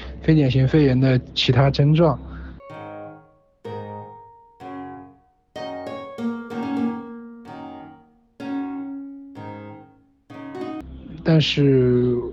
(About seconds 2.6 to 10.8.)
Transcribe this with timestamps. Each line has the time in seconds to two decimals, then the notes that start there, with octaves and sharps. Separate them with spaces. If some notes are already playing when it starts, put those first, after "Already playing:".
Already playing: C#5
2.70 G#2 D#3
3.64 G#2 D#3 A#4
4.60 F#2 C#3
5.56 F#2 D#3 D#5
5.87 C#5
6.18 A#3
6.50 F#2 D#3 A#3
6.63 C#4
6.77 A#3
7.45 F#2 D#3
8.40 F#2 D#3 C#4
9.35 G#2 D#3
10.30 F#2 C#3 D#4
10.55 F#4
10.61 D#4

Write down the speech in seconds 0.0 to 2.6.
非典型肺炎的其他症状。